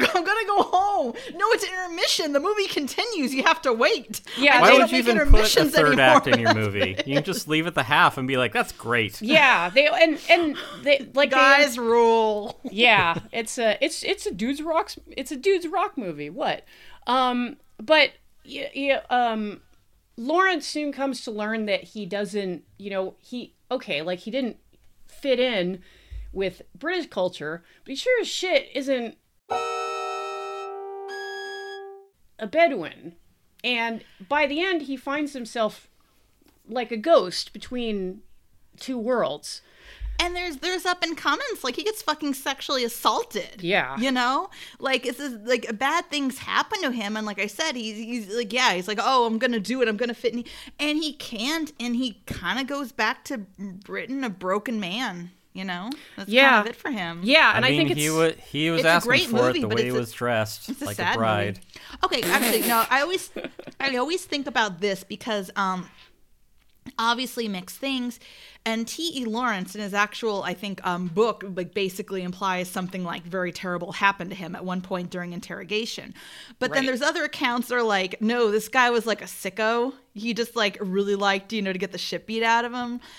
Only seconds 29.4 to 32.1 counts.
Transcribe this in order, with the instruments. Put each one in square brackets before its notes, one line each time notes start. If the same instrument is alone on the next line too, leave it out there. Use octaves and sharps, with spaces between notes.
[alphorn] G4 [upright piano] A#4 F#5 [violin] D#5 E6
[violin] G#6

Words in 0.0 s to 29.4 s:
gonna go home." No, it's intermission. The movie continues. You have to wait. Yeah, Why would you even put a third act in your movie? You can just leave at the half and be like, "That's great." Yeah, they and and they like they- Guys rule. yeah, it's a it's it's a dude's rock it's a dude's rock movie. What? Um, but yeah, yeah, um, Lawrence soon comes to learn that he doesn't, you know, he okay, like he didn't fit in with British culture, but he sure as shit isn't